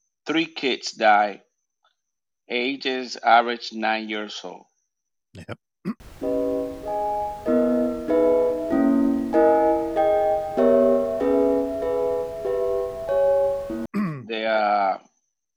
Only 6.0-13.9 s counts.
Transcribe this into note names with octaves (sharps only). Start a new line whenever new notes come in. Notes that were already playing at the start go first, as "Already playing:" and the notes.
C#4 E4 G4 B4 D#5
G#4 D#5 G#5
B3 E4 A#4 D#5
D#4 G#4 B4 E5
A#3 C#4 E4
E4 A#4 D#5 G#5
G#4 D#5 G5
B3 G4 A#4 C#5 E5
C#4 G#4 B4 E5
G#4 B4 E5
G4 B4 E5
G4 C#5 G#5
A#3 E4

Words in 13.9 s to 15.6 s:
The uh,